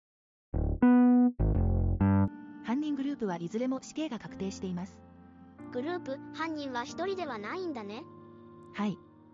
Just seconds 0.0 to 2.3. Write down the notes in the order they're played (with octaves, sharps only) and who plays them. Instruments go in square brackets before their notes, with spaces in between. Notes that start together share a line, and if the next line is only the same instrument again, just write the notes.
[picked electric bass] D1
B3
G#1
F1
G2